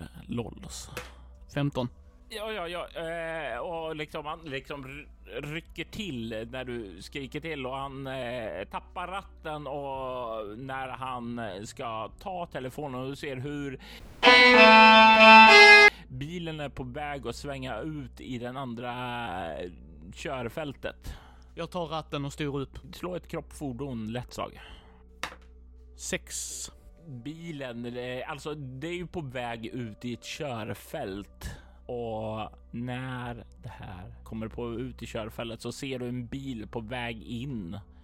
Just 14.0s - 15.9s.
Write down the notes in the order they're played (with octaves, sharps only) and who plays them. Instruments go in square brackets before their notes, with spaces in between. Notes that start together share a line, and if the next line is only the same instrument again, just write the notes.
[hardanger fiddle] B3
A3
A3
G#4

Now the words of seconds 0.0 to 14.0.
LOLs. 15. Ja, ja, ja, eh, och liksom han liksom rycker till när du skriker till och han eh, tappar ratten och när han ska ta telefonen och du ser hur